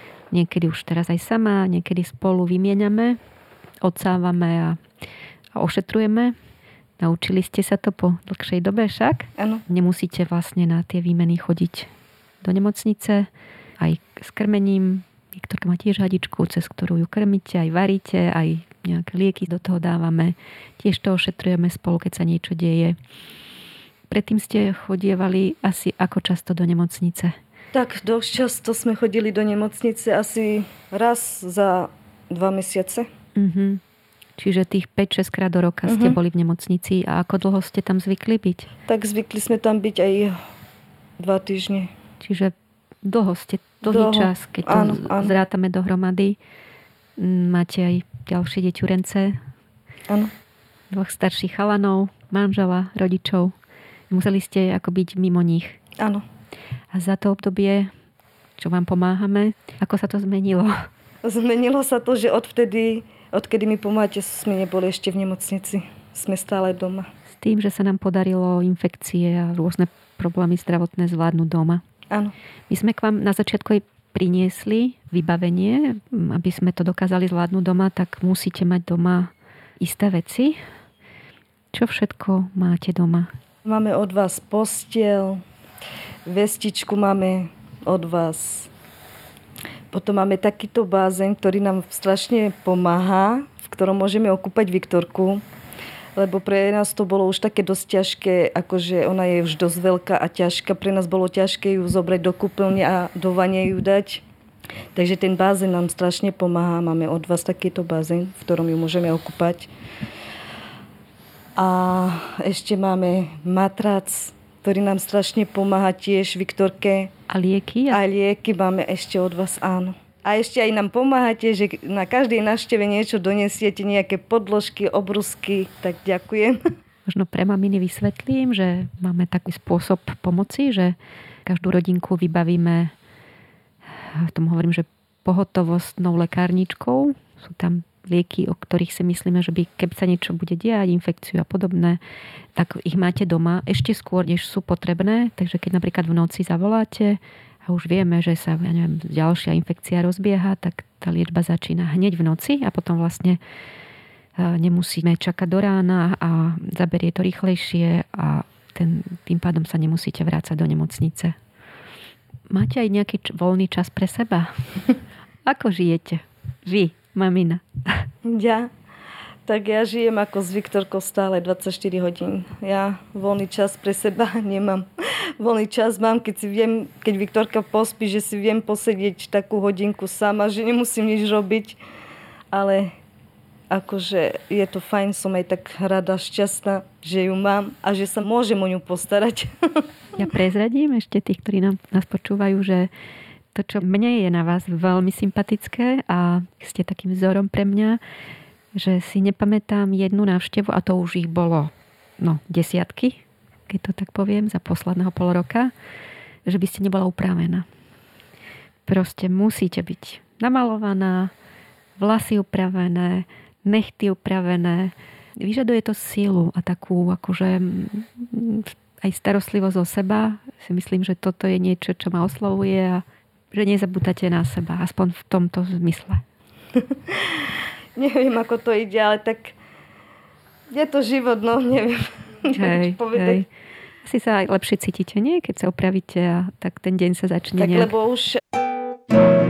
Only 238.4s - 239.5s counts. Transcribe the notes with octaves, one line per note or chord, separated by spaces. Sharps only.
B3 A4 G5
B2 D#3 F3 A3 C#5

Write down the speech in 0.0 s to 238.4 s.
niekedy už teraz aj sama, niekedy spolu vymieňame, odsávame a, a ošetrujeme. Naučili ste sa to po dlhšej dobe však? Áno. Nemusíte vlastne na tie výmeny chodiť do nemocnice, aj s krmením. Viktorka má tiež hadičku, cez ktorú ju krmíte, aj varíte, aj nejaké lieky do toho dávame. Tiež to ošetrujeme spolu, keď sa niečo deje. Predtým ste chodievali asi ako často do nemocnice? Tak dosť často sme chodili do nemocnice asi raz za dva mesiace. Uh-huh. Čiže tých 5-6 krát do roka uh-huh. ste mhm. boli v nemocnici a ako dlho ste tam zvykli byť? Tak zvykli sme tam byť aj dva týždne. Čiže dlho ste dlhý Dlho. čas, keď to áno, áno. zrátame dohromady. Máte aj ďalšie deťurence. Áno. Dvoch starších chalanov, manžela, rodičov. Museli ste ako byť mimo nich. Áno. A za to obdobie, čo vám pomáhame, ako sa to zmenilo? Zmenilo sa to, že odvtedy, odkedy mi pomáhate, sme neboli ešte v nemocnici. Sme stále doma. S tým, že sa nám podarilo infekcie a rôzne problémy zdravotné zvládnuť doma. Áno. My sme k vám na začiatku aj priniesli vybavenie, aby sme to dokázali zvládnuť doma, tak musíte mať doma isté veci. Čo všetko máte doma? Máme od vás postiel, vestičku máme od vás potom máme takýto bázeň, ktorý nám strašne pomáha, v ktorom môžeme okúpať Viktorku, lebo pre nás to bolo už také dosť ťažké, akože ona je už dosť veľká a ťažká. Pre nás bolo ťažké ju zobrať do kúpeľne a do vane ju dať. Takže ten bázen nám strašne pomáha. Máme od vás takýto bázen, v ktorom ju môžeme okúpať. A ešte máme matrac, ktorý nám strašne pomáha tiež Viktorke. A lieky? A lieky máme ešte od vás, áno. A ešte aj nám pomáhate, že na každej návšteve niečo donesiete, nejaké podložky, obrusky, tak ďakujem. Možno pre maminy vysvetlím, že máme taký spôsob pomoci, že každú rodinku vybavíme, v tom hovorím, že pohotovostnou lekárničkou. Sú tam lieky, o ktorých si myslíme, že by, keby sa niečo bude diať, infekciu a podobné, tak ich máte doma ešte skôr, než sú potrebné. Takže keď napríklad v noci zavoláte a už vieme, že sa ja neviem, ďalšia infekcia rozbieha, tak tá liečba začína hneď v noci a potom vlastne e, nemusíme čakať do rána a zaberie to rýchlejšie a ten, tým pádom sa nemusíte vrácať do nemocnice. Máte aj nejaký voľný čas pre seba? Ako žijete? Vy? mamina. Ja? Tak ja žijem ako s Viktorkou stále 24 hodín. Ja voľný čas pre seba nemám. Voľný čas mám, keď si viem, keď Viktorka pospí, že si viem posedieť takú hodinku sama, že nemusím nič robiť. Ale akože je to fajn, som aj tak rada, šťastná, že ju mám a že sa môžem o ňu postarať. Ja prezradím ešte tých, ktorí nám, nás počúvajú, že to, čo mne je na vás veľmi sympatické a ste takým vzorom pre mňa, že si nepamätám jednu návštevu, a to už ich bolo no, desiatky, keď to tak poviem, za posledného pol roka, že by ste nebola upravená. Proste musíte byť namalovaná, vlasy upravené, nechty upravené. Vyžaduje to sílu a takú akože aj starostlivosť o seba. Si myslím, že toto je niečo, čo ma oslovuje a že nezabúdate na seba, aspoň v tomto zmysle. neviem, ako to ide, ale tak je to život, no neviem. Hej, hej. Asi sa aj lepšie cítite, nie? Keď sa opravíte a tak ten deň sa začne Tak nejak... lebo už,